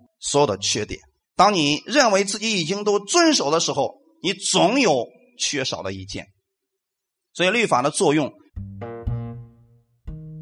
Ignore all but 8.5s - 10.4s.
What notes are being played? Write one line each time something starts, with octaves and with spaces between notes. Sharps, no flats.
G2
A#2
A#2
D#3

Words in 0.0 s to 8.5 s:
所有的缺点；当你认为自己已经都遵守的时候，你总有缺少的一件。所以律法的作用